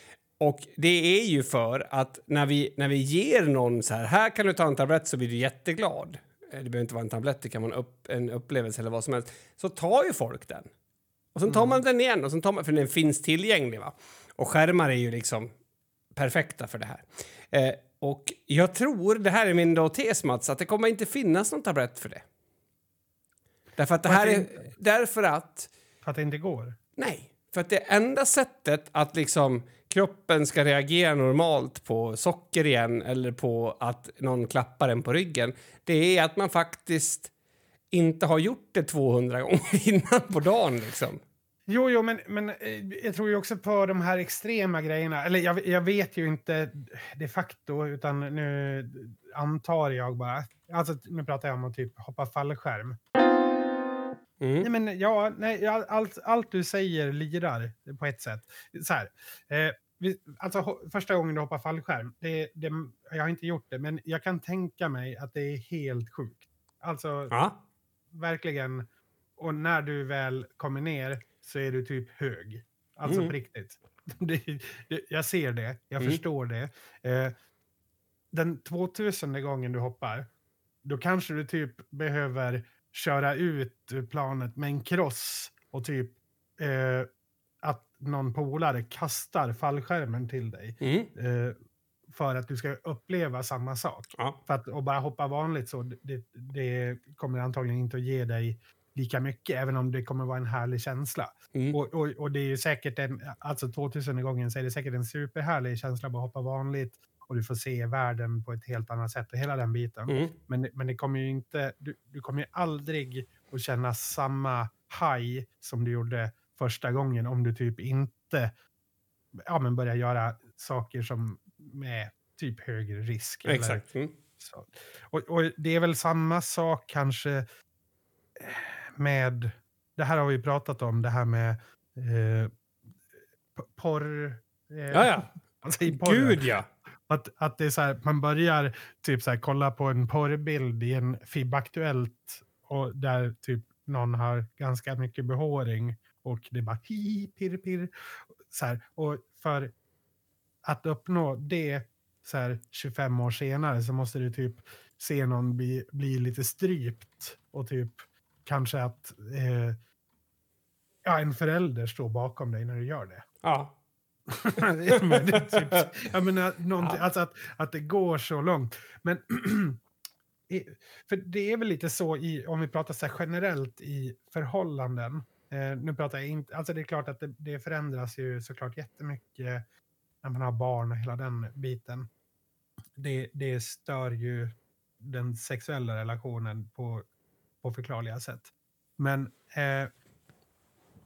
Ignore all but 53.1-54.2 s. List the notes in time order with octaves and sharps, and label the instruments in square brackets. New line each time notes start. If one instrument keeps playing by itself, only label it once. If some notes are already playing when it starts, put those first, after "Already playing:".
[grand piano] B3 D#4 F4 [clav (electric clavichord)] C4